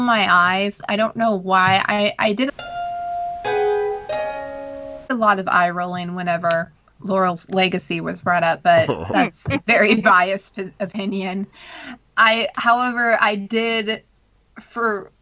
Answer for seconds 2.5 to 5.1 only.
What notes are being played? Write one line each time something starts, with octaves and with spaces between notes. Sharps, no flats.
F5
G#4 B4 F#5 G5
C#4 D#5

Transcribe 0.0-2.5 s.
my eyes. I don't know why. I I did